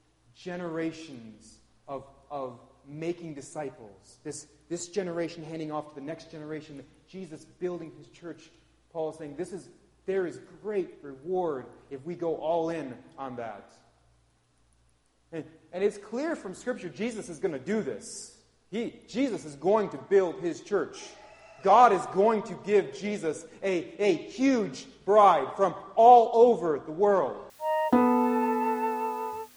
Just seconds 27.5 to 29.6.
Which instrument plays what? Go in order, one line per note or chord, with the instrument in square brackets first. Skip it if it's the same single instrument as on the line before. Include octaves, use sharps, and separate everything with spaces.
[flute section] D#5 A#5
[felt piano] B3 [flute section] A4 A5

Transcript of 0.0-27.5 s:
generations of, of making disciples, this, this generation handing off to the next generation, Jesus building his church. Paul is saying this is, there is great reward if we go all in on that. And, and it's clear from Scripture Jesus is going to do this. He, Jesus is going to build his church. God is going to give Jesus a, a huge bride from all over the world,